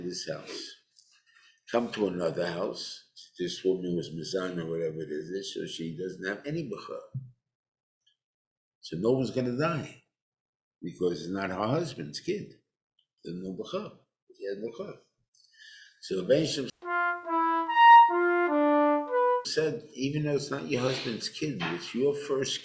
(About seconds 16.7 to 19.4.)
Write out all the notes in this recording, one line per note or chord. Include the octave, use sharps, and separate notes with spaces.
F4
E4
A#5
F4
D4
B4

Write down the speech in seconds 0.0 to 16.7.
this house. Come to another house, this woman was Mizan or whatever it is, so she doesn't have any Bechor. So no one's going to die because it's not her husband's kid. There's no b'chor. He has no b'chor. So the Bishop